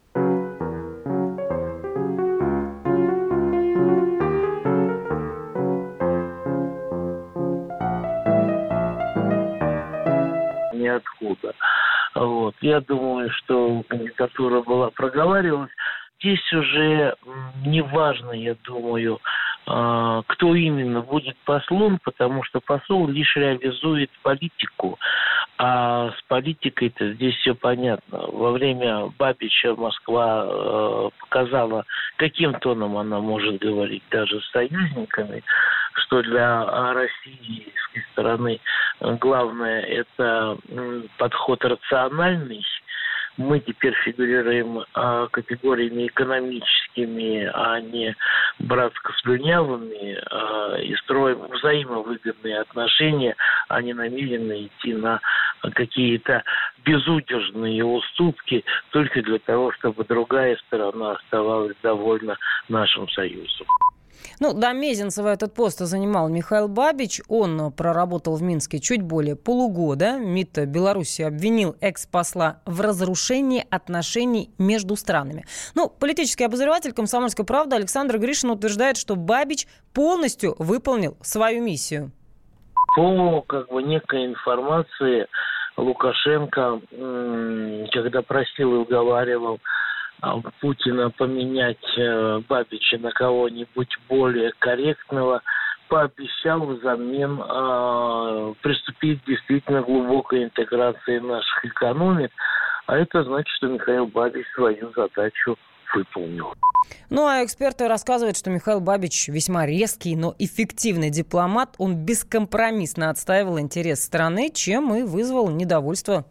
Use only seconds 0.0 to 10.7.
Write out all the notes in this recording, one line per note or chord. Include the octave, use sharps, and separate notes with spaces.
C#3 F#3 B4
E2 A#4
C#3 F#3
C#5
E2 C5
G4
C#3 F#3 G#4
F#4
C#2 F4
C#3 F#3 F4
F#4
C#2 F4
F4
C#3 F#3 F4
F#4
F4
D#2 G4
G#4
C#3 F#3 A4
A#4
A#4
D#2 A4
C#3 F#3 B4
F2 C5
C#3 F3
F2
C#3 F3
F5
A#1 F#5
E5
A2 E3 G3 E5
D#5
A#1 E5
F5
A2 E3 G3
D#5
D#2 D5
D#5
C#3 E3 E5
E5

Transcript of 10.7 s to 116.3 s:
ниоткуда. Вот. Я думаю, что кандидатура была проговаривалась. Здесь уже не важно, я думаю, кто именно будет послом, потому что посол лишь реализует политику. А с политикой-то здесь все понятно. Во время Бабича Москва э, показала, каким тоном она может говорить даже с союзниками, что для российской стороны главное это подход рациональный, мы теперь фигурируем а, категориями экономическими, а не братско-слюнявыми, а, и строим взаимовыгодные отношения, а не намерены идти на какие-то безудержные уступки только для того, чтобы другая сторона оставалась довольна нашим союзом. Ну, до Мезенцева этот пост занимал Михаил Бабич. Он проработал в Минске чуть более полугода. МИД Беларуси обвинил экс-посла в разрушении отношений между странами. Ну, политический обозреватель «Комсомольской правды» Александр Гришин утверждает, что Бабич полностью выполнил свою миссию. По как бы некой информации Лукашенко, когда просил и уговаривал Путина поменять э, Бабича на кого-нибудь более корректного, пообещал взамен э, приступить действительно глубокой интеграции наших экономик. А это значит, что Михаил Бабич свою задачу выполнил. Ну, а эксперты рассказывают, что Михаил Бабич весьма резкий, но эффективный дипломат. Он бескомпромиссно отстаивал интерес страны, чем и вызвал недовольство